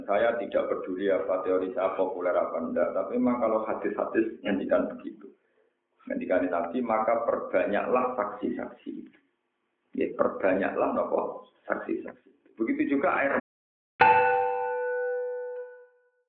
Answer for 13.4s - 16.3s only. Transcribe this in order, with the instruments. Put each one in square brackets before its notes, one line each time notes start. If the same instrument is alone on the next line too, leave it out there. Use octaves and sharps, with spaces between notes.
[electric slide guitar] B4 G5 A5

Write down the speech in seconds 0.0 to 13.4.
Saya tidak peduli apa teori saya populer apa enggak, tapi memang kalau hadis-hadis ngendikan begitu. Ngendikan Nabi maka perbanyaklah saksi-saksi. Ya perbanyaklah nopo saksi-saksi. Begitu juga air